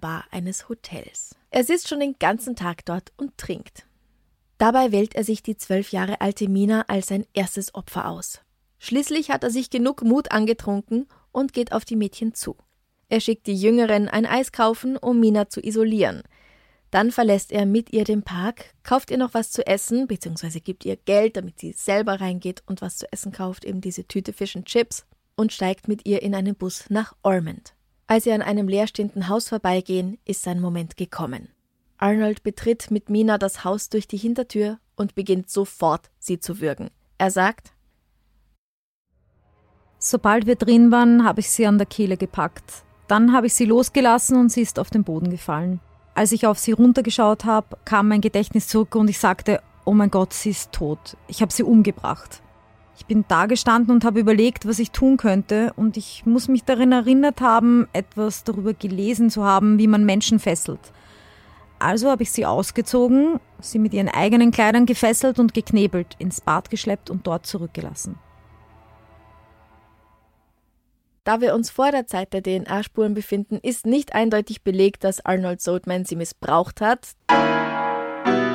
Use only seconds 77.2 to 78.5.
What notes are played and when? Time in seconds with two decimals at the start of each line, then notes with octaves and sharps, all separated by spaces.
77.29 D#3 A#3 C#4 E4 G#5 B5
78.25 B2 G3 B3 E4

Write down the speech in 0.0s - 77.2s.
Bar eines Hotels. Er sitzt schon den ganzen Tag dort und trinkt. Dabei wählt er sich die zwölf Jahre alte Mina als sein erstes Opfer aus. Schließlich hat er sich genug Mut angetrunken und geht auf die Mädchen zu. Er schickt die Jüngeren ein Eis kaufen, um Mina zu isolieren– dann verlässt er mit ihr den Park, kauft ihr noch was zu essen, beziehungsweise gibt ihr Geld, damit sie selber reingeht und was zu essen kauft, eben diese Tüte Fish and Chips, und steigt mit ihr in einen Bus nach Ormond. Als sie an einem leerstehenden Haus vorbeigehen, ist sein Moment gekommen. Arnold betritt mit Mina das Haus durch die Hintertür und beginnt sofort, sie zu würgen. Er sagt, Sobald wir drin waren, habe ich sie an der Kehle gepackt. Dann habe ich sie losgelassen und sie ist auf den Boden gefallen. Als ich auf sie runtergeschaut habe, kam mein Gedächtnis zurück und ich sagte, oh mein Gott, sie ist tot. Ich habe sie umgebracht. Ich bin da gestanden und habe überlegt, was ich tun könnte und ich muss mich darin erinnert haben, etwas darüber gelesen zu haben, wie man Menschen fesselt. Also habe ich sie ausgezogen, sie mit ihren eigenen Kleidern gefesselt und geknebelt, ins Bad geschleppt und dort zurückgelassen. Da wir uns vor der Zeit der DNA-Spuren befinden, ist nicht eindeutig belegt, dass Arnold Soldman sie missbraucht hat.